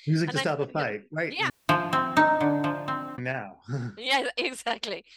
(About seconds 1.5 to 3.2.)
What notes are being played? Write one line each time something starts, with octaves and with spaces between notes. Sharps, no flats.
F3
C4
D#4
D3
F3
C4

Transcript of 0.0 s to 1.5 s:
Music and to I, stop a fight right yeah.